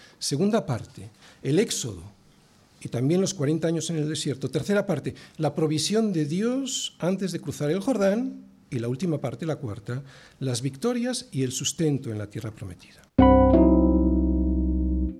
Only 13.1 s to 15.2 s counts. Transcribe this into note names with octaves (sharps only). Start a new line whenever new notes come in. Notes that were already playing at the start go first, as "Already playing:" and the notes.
C2 G2 C4 F#5 B5
F#3 D#4 E4